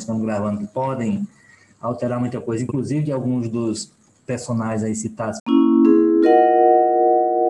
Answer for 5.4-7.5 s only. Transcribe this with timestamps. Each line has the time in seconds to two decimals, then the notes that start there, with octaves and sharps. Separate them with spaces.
5.46 A#3 C#4 E4
5.85 C4 E4 G#4
6.23 F4 A#4 D#5 F#5